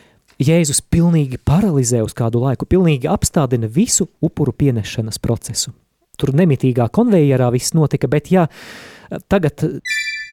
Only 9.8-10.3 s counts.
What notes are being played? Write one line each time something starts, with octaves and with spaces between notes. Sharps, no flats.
A6 B6 D7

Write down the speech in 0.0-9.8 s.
Jēzus pilnīgi paralizē uz kādu laiku, pilnīgi apstādina visu upuru pienešanas procesu. Tur nemitīgā konvejerā viss notika, bet ja tagad